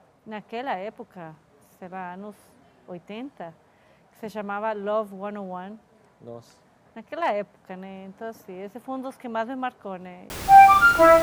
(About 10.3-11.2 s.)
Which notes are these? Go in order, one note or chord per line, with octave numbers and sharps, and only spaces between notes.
G5
D6
F6
E4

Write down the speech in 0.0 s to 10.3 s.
naquela época, sei lá, anos 80, que se chamava Love 101. Nossa naquela época, né? Então, assim, esse foi um dos que mais me marcou, né?